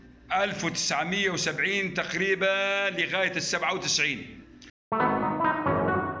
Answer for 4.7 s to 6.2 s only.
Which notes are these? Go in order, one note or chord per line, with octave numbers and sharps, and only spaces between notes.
A3
G#1 G#2 D#3 B3
D#4
E4
D#4
G#1 F#2 E3 C#4
F#4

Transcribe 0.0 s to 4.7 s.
1970 تقريبا لغاية ال 97